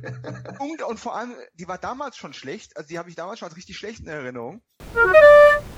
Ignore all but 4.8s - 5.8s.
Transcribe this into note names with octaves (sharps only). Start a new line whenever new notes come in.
A#4
F#4
D#5
D5